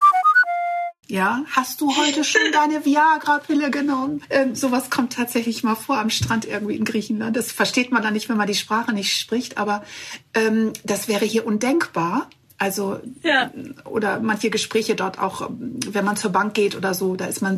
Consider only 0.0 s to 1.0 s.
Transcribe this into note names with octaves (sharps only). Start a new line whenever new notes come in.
D6
F#5
D#6
F#6
F5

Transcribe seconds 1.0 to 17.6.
Ja, hast du heute schon deine Viagra-Pille genommen? Ähm, sowas kommt tatsächlich mal vor am Strand irgendwie in Griechenland. Das versteht man dann nicht, wenn man die Sprache nicht spricht, aber ähm, das wäre hier undenkbar. Also ja. oder manche Gespräche dort auch, wenn man zur Bank geht oder so, da ist man